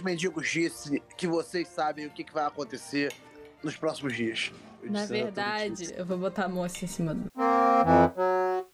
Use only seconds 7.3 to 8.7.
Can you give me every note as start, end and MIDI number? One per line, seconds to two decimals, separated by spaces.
7.37 7.81 58
7.37 7.81 60
7.83 8.05 41
7.83 8.05 52
8.16 8.59 54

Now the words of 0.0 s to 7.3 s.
mendigos disse que vocês sabem o que, que vai acontecer nos próximos dias. Eu Na disse, "Ah, tudo verdade, isso." eu vou botar a mão assim em cima do,